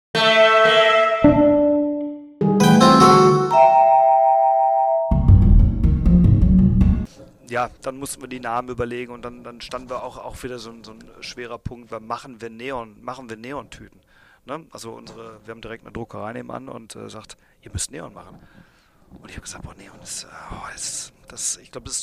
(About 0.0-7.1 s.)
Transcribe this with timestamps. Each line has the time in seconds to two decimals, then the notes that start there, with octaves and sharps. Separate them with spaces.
0.15 A3 E5
0.65 A#3
1.24 D4
2.41 D#3 G3 G#4
2.60 E3 A3 B4 F#5 G5
2.81 C4 F4
3.00 D3 F#4 A4
3.51 E5 G5 A#5
5.11 D3
5.28 G2
5.42 D#1
5.59 D#2
5.83 D#3
6.06 F3
6.24 G#2
6.42 F#3
6.58 D#1
6.81 G#3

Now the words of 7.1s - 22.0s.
ja, dann mussten wir die Namen überlegen und dann, dann standen wir auch, auch wieder so, ein, so ein schwerer Punkt, weil machen wir Neon, machen wir Neontüten. Ne? Also unsere, wir haben direkt eine Druckerei nebenan und äh, sagt, ihr müsst Neon machen. Und ich habe gesagt, boah, nee, und das, oh, das, das, ich glaube, das ist